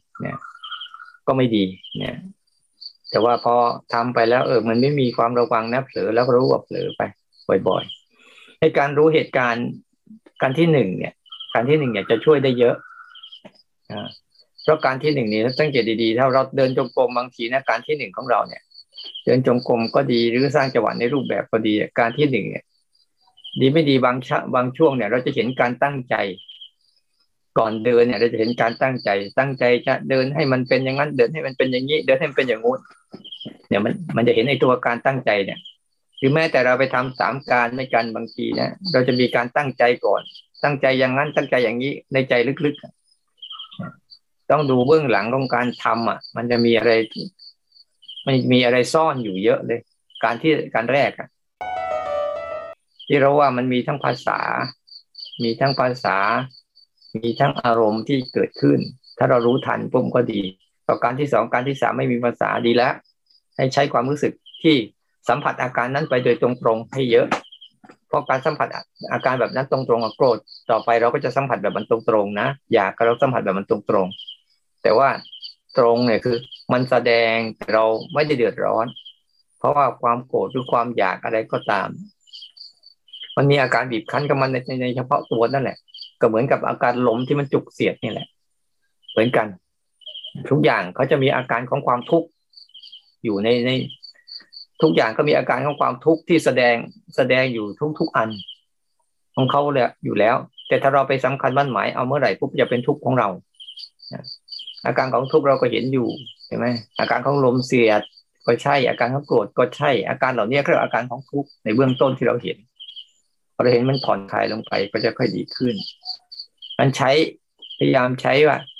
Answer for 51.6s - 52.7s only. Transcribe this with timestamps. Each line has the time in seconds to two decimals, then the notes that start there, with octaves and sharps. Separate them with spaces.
51.61 F#5
51.76 E5
51.91 D#5
52.06 D5
52.36 E5
52.51 D#5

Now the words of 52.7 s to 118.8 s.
ที่เราว่ามันมีทั้งภาษามีทั้งภาษามีทั้งอารมณ์ที่เกิดขึ้นถ้าเรารู้ทันปุ่มก็ดีต่อการที่สองการที่สามไม่มีภาษาดีแล้วให้ใช้ความรู้สึกที่สัมผัสอาการนั้นไปโดยตรงๆให้เยอะเพราะการสัมผัสอาการแบบนั้นตรงๆกับโกรธต่อไปเราก็จะสัมผัสแบบมันตรงๆนะ อยากเราสัมผัสแบบมันตรงๆ แต่ว่าตรงเนี่ยคือมันแสดงแต่เราไม่ได้เดือดร้อนเพราะว่าความโกรธหรือความอยากอะไรก็ตามมันมีอาการบีบคั้นกับมันในในเฉพาะตัวนั่นแหละก็เหมือนกับอาการลมที่มันจุกเสียดนี่แหละเหมือนกันทุกอย่างเขาจะมีอาการของความทุกข์อยู่ในในทุกอย่างก็มีอาการของความทุกข์ที่แสดงแสดงอยู่ทุกทุกอันของเขาเลยอยู่แล้วแต่ถ้าเราไปสำคัญมั่นหมายเอาเมื่อไหร่ปุ๊บจะเป็นทุกข์ของเราอาการของทุกข์เราก็เห็นอยู่เห็นไหมอาการของลมเสียดก็ใช่อาการของโกรธก็ใช่อาการเหล่านี้ก็เรียกอาการของทุกข์ในเบื้องต้นที่เราเห็นพอเราเห็นมันผ่อนคลายลงไปก็จะค่อยดีขึ้นมันใช้พยายามใช้ว่า